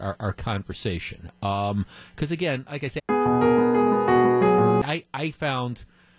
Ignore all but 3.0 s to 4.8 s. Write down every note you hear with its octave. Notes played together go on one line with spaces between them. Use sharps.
B3 G#4
B2
B2 A#4
B3
G#3 G#4
B3
B2 F#4
B3
F#3 G#4
A#2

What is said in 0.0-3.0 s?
our, our conversation. Because, um, again, like I say,